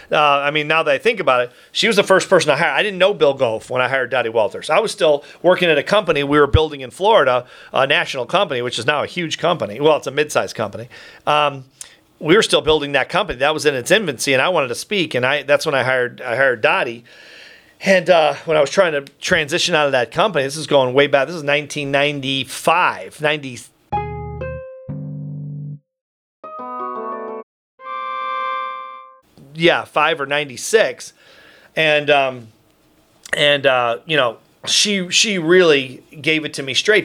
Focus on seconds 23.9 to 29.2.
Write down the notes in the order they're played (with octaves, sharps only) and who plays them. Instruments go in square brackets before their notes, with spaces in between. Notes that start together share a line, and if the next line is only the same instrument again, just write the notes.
[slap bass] D#2 B2 [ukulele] G#4 G#5
[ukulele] C5
[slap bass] D3 G3 C4
[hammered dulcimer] D#5
B3
F#4
A3
D5
A4
[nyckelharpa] C5 D6